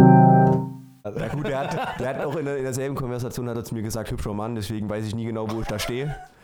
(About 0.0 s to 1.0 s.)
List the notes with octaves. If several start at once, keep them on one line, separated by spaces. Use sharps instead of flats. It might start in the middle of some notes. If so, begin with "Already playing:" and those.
Already playing: C3 D#3 F#3 G5